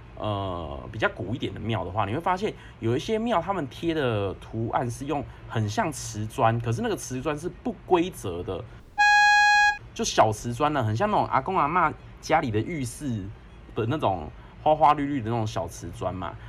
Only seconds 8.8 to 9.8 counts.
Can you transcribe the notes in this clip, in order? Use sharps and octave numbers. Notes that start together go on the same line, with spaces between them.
G#5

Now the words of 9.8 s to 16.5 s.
就小瓷砖呢，很像那种阿公阿嬷家里的浴室的那种花花绿绿的那种小瓷砖嘛。